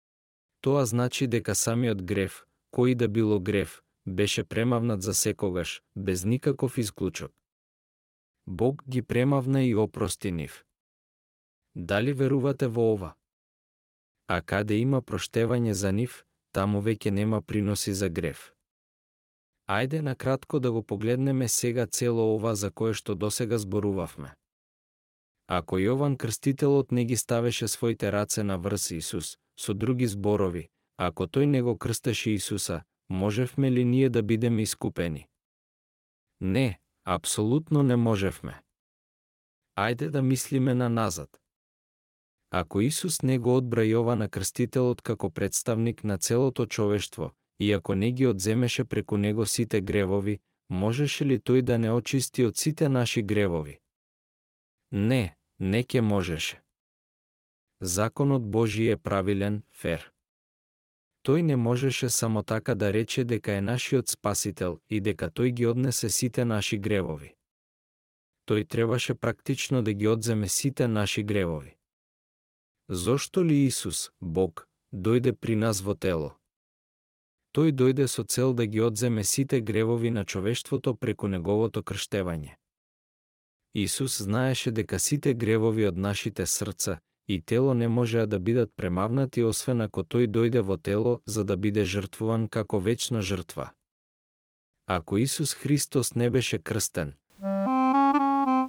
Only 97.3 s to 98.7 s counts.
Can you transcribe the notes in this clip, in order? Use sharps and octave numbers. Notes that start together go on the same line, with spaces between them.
G3
C4
C#4
D4
C#4
C4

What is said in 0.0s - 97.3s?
Тоа значи дека самиот грев, кој да било грев, беше премавнат за секогаш, без никаков исклучок. Бог ги премавна и опрости нив. Дали верувате во ова? А каде има проштевање за нив, таму веќе нема приноси за грев. Ајде на кратко да го погледнеме сега цело ова за кое што досега зборувавме. Ако Јован Крстителот не ги ставеше своите раце на врз Исус, со други зборови, ако тој не го крстеше Исуса, можевме ли ние да бидеме искупени? Не, апсолутно не можевме. Ајде да мислиме на назад. Ако Исус не го одбра Јована Крстителот како представник на целото човештво, и ако не ги одземеше преку него сите гревови, можеше ли тој да не очисти од сите наши гревови? Не, не ке можеше. Законот Божи е правилен, фер. Тој не можеше само така да рече дека е нашиот спасител и дека тој ги однесе сите наши гревови. Тој требаше практично да ги одземе сите наши гревови. Зошто ли Исус, Бог, дојде при нас во тело? Тој дојде со цел да ги одземе сите гревови на човештвото преку неговото крштевање. Исус знаеше дека сите гревови од нашите срца и тело не можеа да бидат премавнати освен ако тој дојде во тело за да биде жртвуван како вечна жртва. Ако Исус Христос не беше крстен,